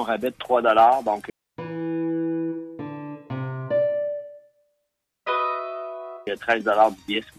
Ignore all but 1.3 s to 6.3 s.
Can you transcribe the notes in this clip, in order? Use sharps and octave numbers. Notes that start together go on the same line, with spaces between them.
E3
D3
C3
D5
F#4 B4 D#5 E5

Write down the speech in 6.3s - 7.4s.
euh, 13 du billet si